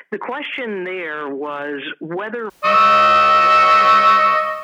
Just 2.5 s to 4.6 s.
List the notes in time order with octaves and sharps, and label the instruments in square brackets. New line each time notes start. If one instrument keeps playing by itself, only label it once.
[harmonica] D#5 C#6 E6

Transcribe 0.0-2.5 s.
the question there was whether